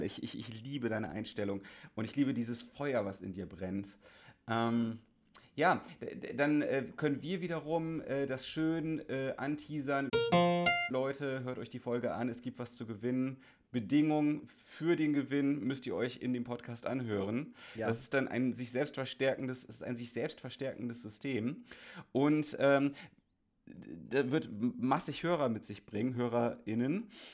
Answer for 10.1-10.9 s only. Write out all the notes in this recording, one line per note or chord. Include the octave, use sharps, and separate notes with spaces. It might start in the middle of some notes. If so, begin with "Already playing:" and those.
A#4
F3
F5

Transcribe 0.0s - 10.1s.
Ich, ich, ich liebe deine Einstellung und ich liebe dieses Feuer, was in dir brennt. Ähm, ja, dann äh, können wir wiederum äh, das schön äh, anteasern.